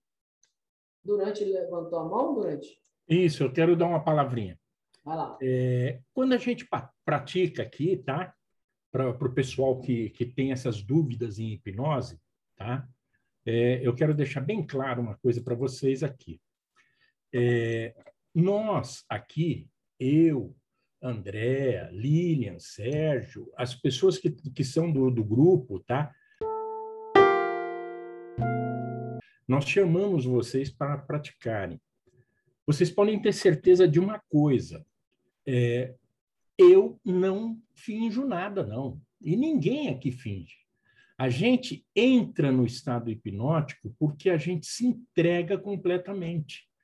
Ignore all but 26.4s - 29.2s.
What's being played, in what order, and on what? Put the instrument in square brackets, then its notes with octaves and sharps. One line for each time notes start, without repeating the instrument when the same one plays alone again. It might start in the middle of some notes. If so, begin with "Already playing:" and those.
[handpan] A4
[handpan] F4 A#4 F5 [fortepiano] G4
[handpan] B2 A3 F5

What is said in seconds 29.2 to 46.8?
Nós chamamos vocês para praticarem. Vocês podem ter certeza de uma coisa: é, eu não finjo nada, não. E ninguém aqui finge. A gente entra no estado hipnótico porque a gente se entrega completamente.